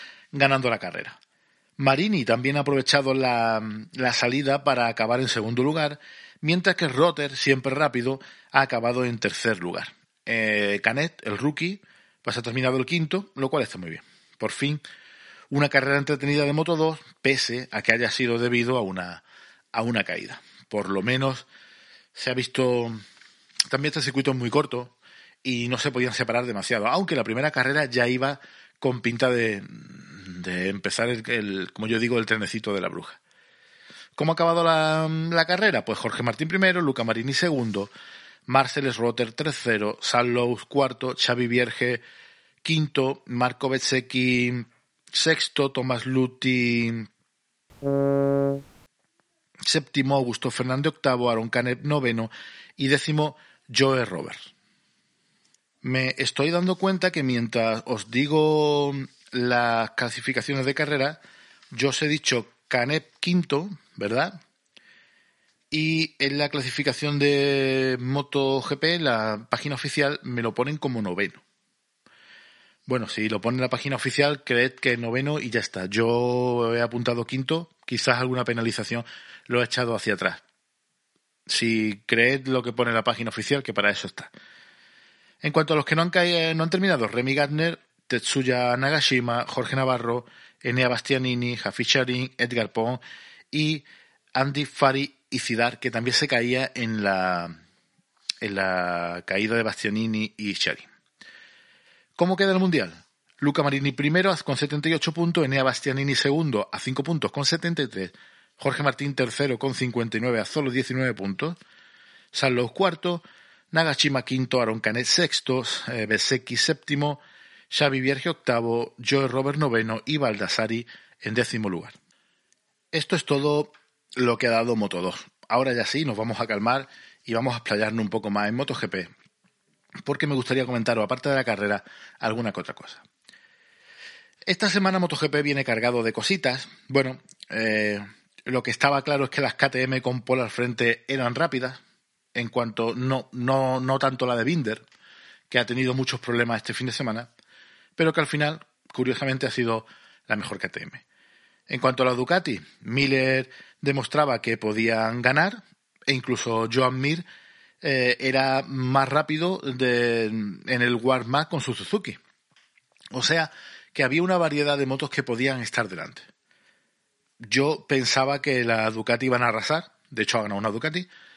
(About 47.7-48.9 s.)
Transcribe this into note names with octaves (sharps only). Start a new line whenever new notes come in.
C#3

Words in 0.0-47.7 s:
ganando la carrera. Marini también ha aprovechado la, la salida para acabar en segundo lugar mientras que Rotter, siempre rápido, ha acabado en tercer lugar. Eh, Canet, el rookie, pues ha terminado el quinto, lo cual está muy bien. Por fin, una carrera entretenida de Moto 2, pese a que haya sido debido a una, a una caída. Por lo menos se ha visto también este circuito es muy corto y no se podían separar demasiado, aunque la primera carrera ya iba con pinta de, de empezar el, como yo digo, el trenecito de la bruja. ¿Cómo ha acabado la, la carrera? Pues Jorge Martín primero, Luca Marini segundo, Marcel Rotter tercero, Sallows cuarto, Xavi Vierge quinto, Marco Bezzecchi sexto, Tomás Luti